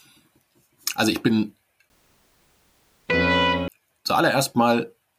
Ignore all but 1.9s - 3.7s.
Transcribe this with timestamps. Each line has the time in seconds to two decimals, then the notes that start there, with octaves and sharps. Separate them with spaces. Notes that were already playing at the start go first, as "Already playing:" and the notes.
3.10 F2 C#4 B4